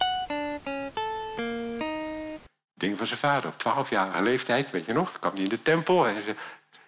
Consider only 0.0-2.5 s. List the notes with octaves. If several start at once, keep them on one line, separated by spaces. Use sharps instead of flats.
F#5
D4
C#4
A4
A#3
D#4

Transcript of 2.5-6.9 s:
dingen van zijn vader. Op 12-jarige leeftijd, weet je nog, kwam hij in de tempel. En ze,